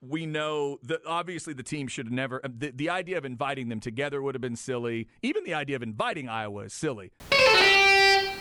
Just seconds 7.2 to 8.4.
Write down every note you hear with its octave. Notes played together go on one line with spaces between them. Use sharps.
C#5
C5
A4
F#4
G4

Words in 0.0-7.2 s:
we know that obviously the team should have never. Uh, the, the idea of inviting them together would have been silly. Even the idea of inviting Iowa is silly.